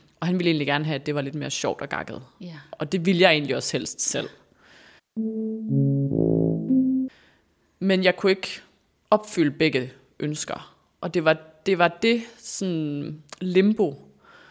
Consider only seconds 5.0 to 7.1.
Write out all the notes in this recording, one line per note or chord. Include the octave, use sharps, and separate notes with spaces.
A3
C#3
A1
C4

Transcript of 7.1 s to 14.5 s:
Men jeg kunne ikke opfylde begge ønsker. Og det var det, var det sådan limbo,